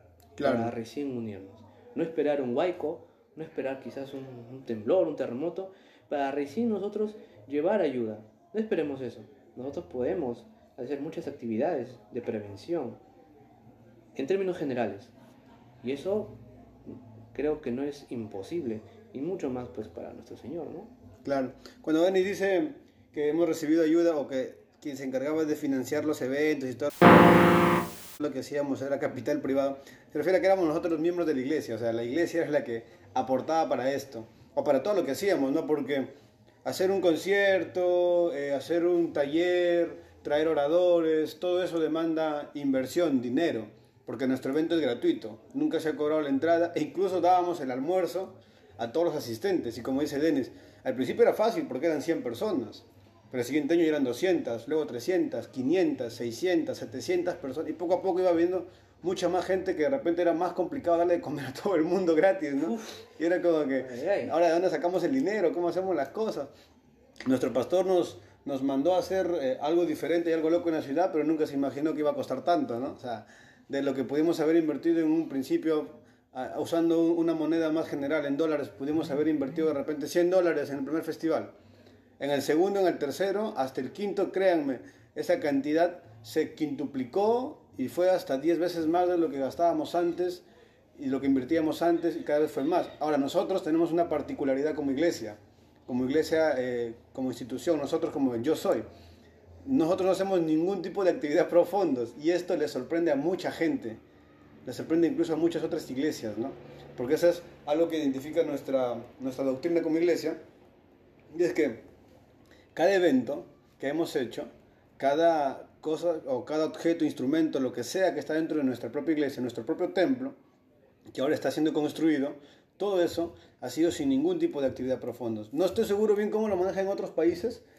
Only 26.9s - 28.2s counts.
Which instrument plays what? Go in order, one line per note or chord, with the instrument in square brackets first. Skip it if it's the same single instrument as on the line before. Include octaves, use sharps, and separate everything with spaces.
[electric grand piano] E2 G2 A#2 F3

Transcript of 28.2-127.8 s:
lo que hacíamos era capital privado, se refiere a que éramos nosotros los miembros de la iglesia. O sea, la iglesia es la que aportaba para esto. O para todo lo que hacíamos, ¿no? Porque hacer un concierto, eh, hacer un taller, traer oradores, todo eso demanda inversión, dinero. Porque nuestro evento es gratuito. Nunca se ha cobrado la entrada e incluso dábamos el almuerzo a todos los asistentes. Y como dice Denis, al principio era fácil porque eran 100 personas. Pero el siguiente año eran 200, luego 300, 500, 600, 700 personas. Y poco a poco iba viendo mucha más gente que de repente era más complicado darle de comer a todo el mundo gratis, ¿no? Y era como que, Ay, ay. ahora de dónde sacamos el dinero, cómo hacemos las cosas. Nuestro pastor nos, nos mandó a hacer eh, algo diferente y algo loco en la ciudad, pero nunca se imaginó que iba a costar tanto, ¿no? O sea, de lo que pudimos haber invertido en un principio, ah, usando un- una moneda más general en dólares, pudimos haber invertido de repente 100 dólares en el primer festival. En el segundo, en el tercero, hasta el quinto, créanme, esa cantidad se quintuplicó y fue hasta 10 veces más de lo que gastábamos antes y lo que invertíamos antes y cada vez fue más. Ahora, nosotros tenemos una particularidad como iglesia, como iglesia, eh, como institución, nosotros como yo soy. Nosotros no hacemos ningún tipo de actividad pro fondos y esto le sorprende a mucha gente, le sorprende incluso a muchas otras iglesias, ¿no? Porque eso es algo que identifica nuestra, nuestra doctrina como iglesia y es que cada evento que hemos hecho, cada cosa o cada objeto, instrumento, lo que sea que está dentro de nuestra propia iglesia, nuestro propio templo, que ahora está siendo construido, todo eso ha sido sin ningún tipo de actividad profundos. No estoy seguro bien cómo lo manejan en otros países.